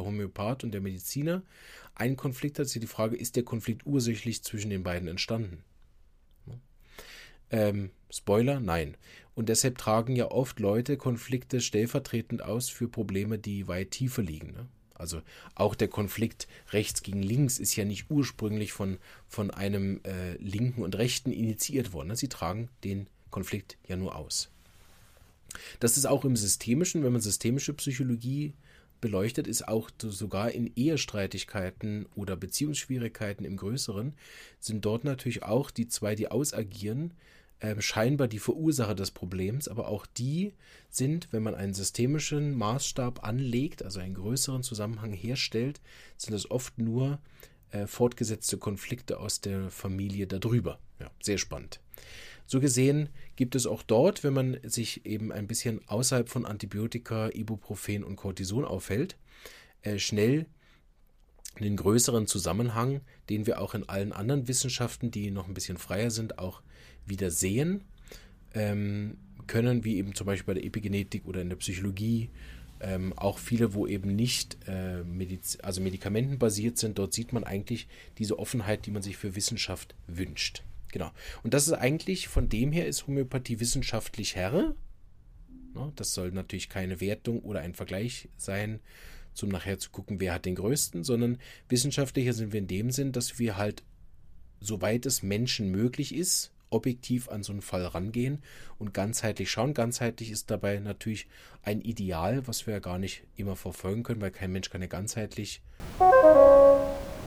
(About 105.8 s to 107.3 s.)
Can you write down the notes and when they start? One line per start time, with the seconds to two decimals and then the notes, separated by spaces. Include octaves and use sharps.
106.00 F#4
106.11 C5
106.23 D#4
106.34 C#4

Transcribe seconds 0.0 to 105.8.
Homöopath und der Mediziner einen Konflikt hat, ist die Frage, ist der Konflikt ursächlich zwischen den beiden entstanden? Ne? Ähm, Spoiler, nein. Und deshalb tragen ja oft Leute Konflikte stellvertretend aus für Probleme, die weit tiefer liegen. Ne? Also auch der Konflikt rechts gegen links ist ja nicht ursprünglich von, von einem äh, Linken und Rechten initiiert worden. Ne? Sie tragen den Konflikt ja nur aus. Das ist auch im Systemischen, wenn man systemische Psychologie beleuchtet, ist auch sogar in Ehestreitigkeiten oder Beziehungsschwierigkeiten im Größeren, sind dort natürlich auch die zwei, die ausagieren, äh, scheinbar die Verursacher des Problems, aber auch die sind, wenn man einen systemischen Maßstab anlegt, also einen größeren Zusammenhang herstellt, sind es oft nur äh, fortgesetzte Konflikte aus der Familie darüber. Ja, sehr spannend. So gesehen gibt es auch dort, wenn man sich eben ein bisschen außerhalb von Antibiotika, Ibuprofen und Cortison aufhält, äh, schnell einen größeren Zusammenhang, den wir auch in allen anderen Wissenschaften, die noch ein bisschen freier sind, auch wieder sehen ähm, können, wie eben zum Beispiel bei der Epigenetik oder in der Psychologie. Ähm, auch viele, wo eben nicht äh, Mediz also medikamentenbasiert sind, dort sieht man eigentlich diese Offenheit, die man sich für Wissenschaft wünscht. Genau. Und das ist eigentlich, von dem her ist Homöopathie wissenschaftlich Herr. Das soll natürlich keine Wertung oder ein Vergleich sein, zum nachher zu gucken, wer hat den größten, sondern wissenschaftlicher sind wir in dem Sinn, dass wir halt, soweit es Menschen möglich ist, objektiv an so einen Fall rangehen und ganzheitlich schauen. Ganzheitlich ist dabei natürlich ein Ideal, was wir ja gar nicht immer verfolgen können, weil kein Mensch kann ja ganzheitlich